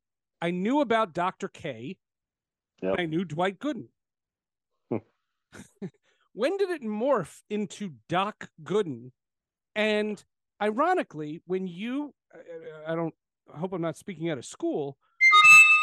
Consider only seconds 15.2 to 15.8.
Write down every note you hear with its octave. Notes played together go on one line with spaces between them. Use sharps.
C7
D#6
E7